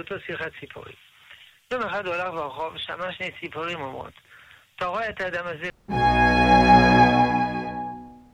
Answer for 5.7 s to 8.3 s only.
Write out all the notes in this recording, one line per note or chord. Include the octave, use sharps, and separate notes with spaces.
B1 B2 G#5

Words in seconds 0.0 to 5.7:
אותו שיחת ציפורים. יום אחד הוא הלך ברחוב, שמע שני ציפורים אומרות, אתה רואה את האדם הזה